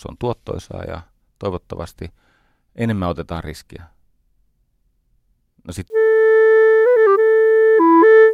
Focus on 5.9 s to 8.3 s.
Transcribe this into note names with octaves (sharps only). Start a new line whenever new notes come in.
A4
B4
A4
G4
A4
E4
A4